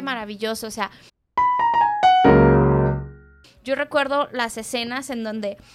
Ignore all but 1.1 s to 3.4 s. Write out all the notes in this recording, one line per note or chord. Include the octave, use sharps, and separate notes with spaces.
B5
A#5
A#5
G#5
F#5
C#2 C#3 F#3 A#3 A#4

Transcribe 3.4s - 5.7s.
yo recuerdo las escenas en donde